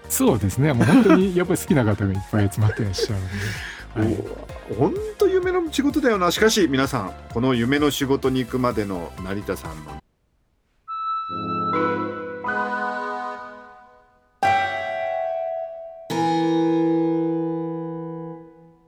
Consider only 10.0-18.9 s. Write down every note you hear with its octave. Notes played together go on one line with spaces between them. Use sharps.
E6
F2 G#2
D#4 F4 B4
G#3 B3 B5 D#6 F#6
C#5 E5 F#5 G5
E3 B3 A#4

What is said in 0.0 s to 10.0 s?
そうですね。もう本当に やっぱり好きな方がいっぱい集まってらっしゃるんで。はい本当夢の仕事だよな。しかし皆さんこの夢の仕事に行くまでの成田さんの